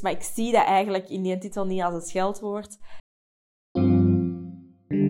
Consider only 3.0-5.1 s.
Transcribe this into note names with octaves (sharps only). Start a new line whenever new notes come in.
G2 F3 C4 F4
D3 G3